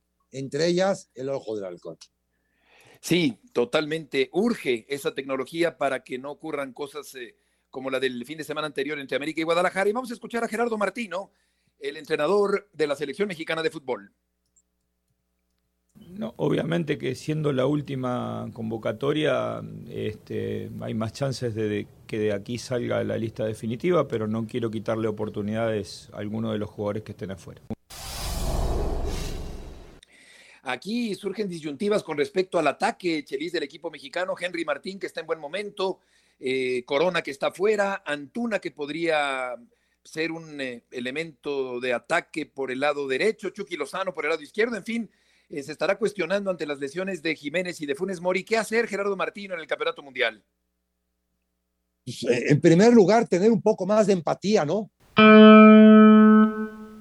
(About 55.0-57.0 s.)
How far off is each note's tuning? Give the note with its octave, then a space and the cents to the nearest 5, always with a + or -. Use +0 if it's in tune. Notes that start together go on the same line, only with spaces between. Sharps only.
A3 -35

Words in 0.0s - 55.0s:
entre ellas el ojo del halcón. Sí, totalmente. Urge esa tecnología para que no ocurran cosas eh, como la del fin de semana anterior entre América y Guadalajara. Y vamos a escuchar a Gerardo Martino, el entrenador de la selección mexicana de fútbol. No, obviamente que siendo la última convocatoria este, hay más chances de, que de aquí salga la lista definitiva, pero no quiero quitarle oportunidades a alguno de los jugadores que estén afuera. Aquí surgen disyuntivas con respecto al ataque, Chelis del equipo mexicano, Henry Martín que está en buen momento, eh, Corona que está fuera, Antuna que podría ser un eh, elemento de ataque por el lado derecho, Chucky Lozano por el lado izquierdo, en fin, eh, se estará cuestionando ante las lesiones de Jiménez y de Funes Mori qué hacer Gerardo Martino en el Campeonato Mundial. Eh, en primer lugar, tener un poco más de empatía, ¿no?